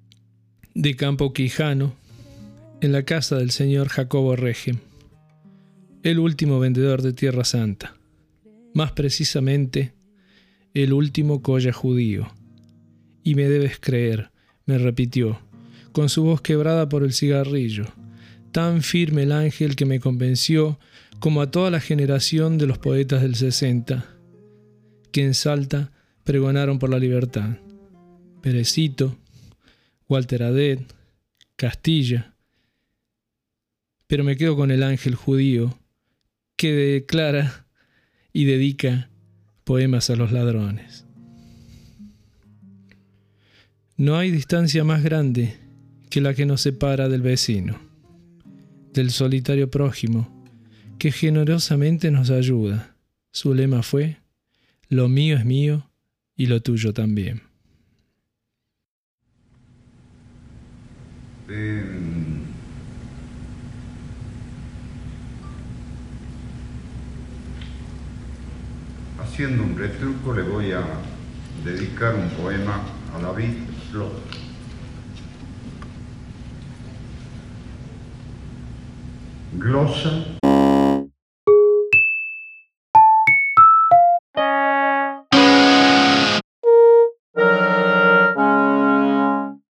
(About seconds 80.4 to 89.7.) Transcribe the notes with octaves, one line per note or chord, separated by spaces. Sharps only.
C#2
G#4
E7
A5
C#7
E6
F5
C#4 D#5
F3 G#3 C#4 B4 F#5
A#4
D3 D#3 F3 F#3 A#4
C#3 G#3 C#4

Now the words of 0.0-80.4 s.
de Campo Quijano, en la casa del señor Jacobo Regem, el último vendedor de Tierra Santa, más precisamente el último colla judío. Y me debes creer, me repitió, con su voz quebrada por el cigarrillo, tan firme el ángel que me convenció como a toda la generación de los poetas del 60, que en Salta pregonaron por la libertad. Perecito, Walter Adet, Castilla. Pero me quedo con el ángel judío, que declara y dedica poemas a los ladrones. No hay distancia más grande que la que nos separa del vecino, del solitario prójimo, que generosamente nos ayuda. Su lema fue, lo mío es mío y lo tuyo también. Em, haciendo un retruco le voy a dedicar un poema a David Glosa